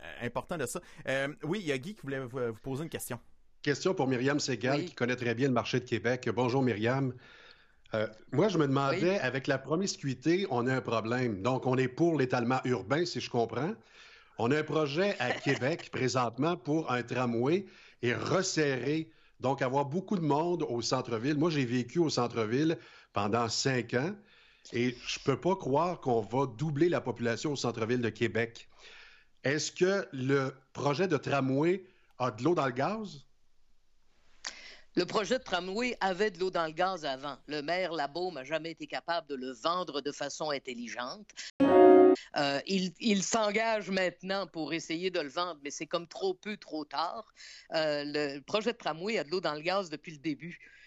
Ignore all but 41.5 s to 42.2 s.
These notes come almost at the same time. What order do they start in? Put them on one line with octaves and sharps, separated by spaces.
C#4 D#4 F#4 F5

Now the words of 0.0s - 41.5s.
importants de ça. Euh, oui, il y a Guy qui voulait vous, vous poser une question. Question pour Myriam Segal, Oui. qui connaît très bien le marché de Québec. Bonjour Myriam. Euh, moi, je me demandais, Oui. avec la promiscuité, on a un problème. Donc, on est pour l'étalement urbain, si je comprends. On a un projet à Québec présentement pour un tramway et resserrer, donc avoir beaucoup de monde au centre-ville. Moi, j'ai vécu au centre-ville pendant cinq ans et je peux pas croire qu'on va doubler la population au centre-ville de Québec. Est-ce que le projet de tramway a de l'eau dans le gaz? Le projet de tramway avait de l'eau dans le gaz avant. Le maire Labaume n'a jamais été capable de le vendre de façon intelligente.